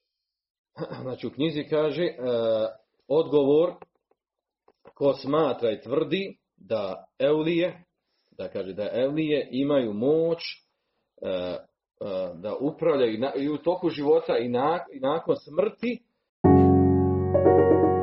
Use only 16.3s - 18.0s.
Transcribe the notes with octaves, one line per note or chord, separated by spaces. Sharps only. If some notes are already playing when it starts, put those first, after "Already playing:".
F#2 C#3 G#3 F#4
C#5
F#4 A#4
F#4 A#4
F#4 A#4
F#4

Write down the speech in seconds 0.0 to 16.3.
Znači u knjizi kaže e, odgovor ko smatra i tvrdi da eulije, da kaže da eulije imaju moć e, e, da upravljaju i, na, u toku života i, na, i nakon smrti